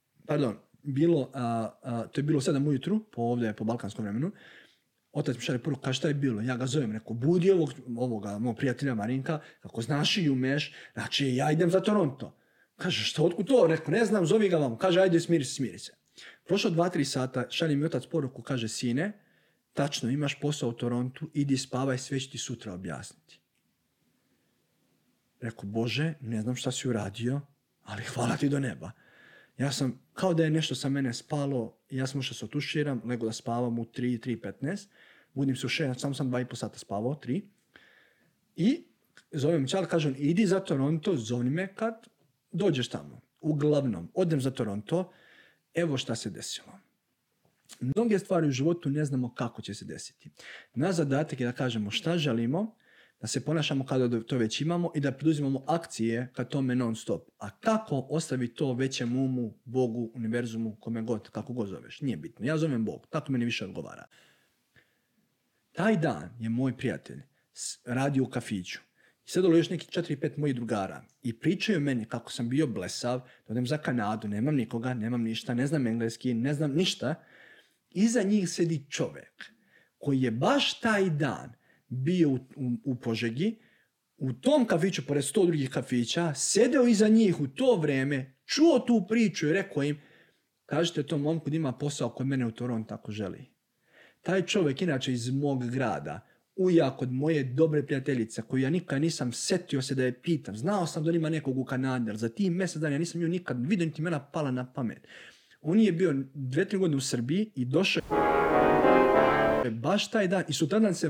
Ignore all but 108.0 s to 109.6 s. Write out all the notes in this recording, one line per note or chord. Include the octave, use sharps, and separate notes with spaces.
D#2 D#3 E3 C#4 G#4
G#2 D3 D#3 B3 C#4 F#4
F#3 C4 D#4 F4 G4 G#4
D2 A2 D3 C4 E4